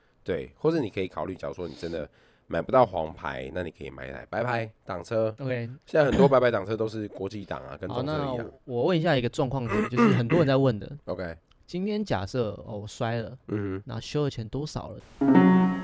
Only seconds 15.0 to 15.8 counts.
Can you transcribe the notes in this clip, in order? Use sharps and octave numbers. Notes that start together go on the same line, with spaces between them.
C#3
C3
F#3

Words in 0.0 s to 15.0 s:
对，或者你可以考虑，假如说你真的买不到黄牌，那你可以买一台白牌挡车。OK，现在很多白牌挡车都是国际档啊，跟好，中车那一样。我问一下一个状况题，就是很多人在问的， OK，今天假设哦我摔了，嗯那修的钱多少了？